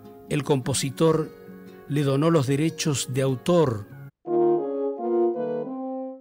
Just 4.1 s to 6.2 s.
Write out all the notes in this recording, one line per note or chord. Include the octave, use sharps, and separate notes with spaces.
D#3 A#3 F4
C#4 D4 G#4
A#3 B3 F4
D#3 G3 A3 A#3 B4
C4